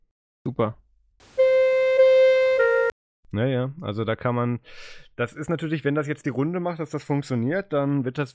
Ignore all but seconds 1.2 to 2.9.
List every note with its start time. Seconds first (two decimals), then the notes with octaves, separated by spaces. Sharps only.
1.39 C5
1.99 C5
2.59 A#4